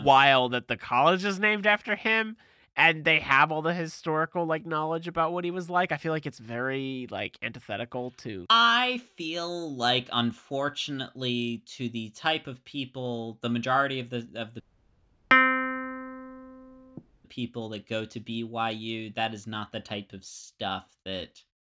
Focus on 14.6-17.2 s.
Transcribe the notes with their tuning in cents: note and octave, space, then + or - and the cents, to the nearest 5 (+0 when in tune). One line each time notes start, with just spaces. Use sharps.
C4 -15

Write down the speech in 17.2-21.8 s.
people that go to BYU, that is not the type of stuff that